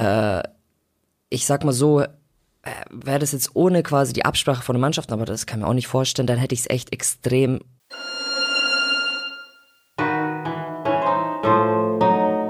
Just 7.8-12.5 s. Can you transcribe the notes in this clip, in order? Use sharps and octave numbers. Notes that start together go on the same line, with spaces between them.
F6
D#3 F#4 B4
E3
E3 C#4
D#4 C5
A2 F3 C5
F#3 D#4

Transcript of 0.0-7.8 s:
Äh, ich sag mal so, äh, wäre das jetzt ohne quasi die Absprache von den Mannschaften, aber das kann ich mir auch nicht vorstellen, dann hätte ich es echt extrem